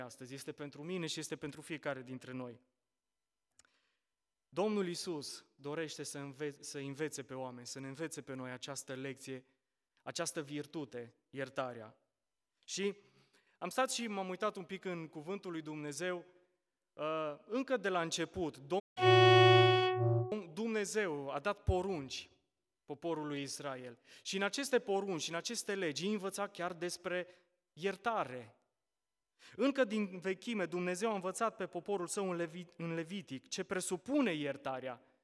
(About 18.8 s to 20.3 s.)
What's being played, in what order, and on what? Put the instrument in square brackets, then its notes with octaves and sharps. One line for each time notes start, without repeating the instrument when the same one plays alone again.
[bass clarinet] A#2 [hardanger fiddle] F#4
[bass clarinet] A#2